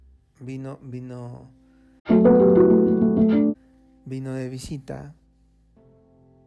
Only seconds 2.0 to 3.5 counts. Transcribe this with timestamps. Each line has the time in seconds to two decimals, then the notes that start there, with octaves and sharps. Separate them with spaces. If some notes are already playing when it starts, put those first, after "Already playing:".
2.09 F#3 A3 A4
2.24 A3 B3 B4
2.40 F#3 G4
2.55 E4 F#4
2.70 A3
2.86 A3
3.01 A3
3.17 A3
3.32 D4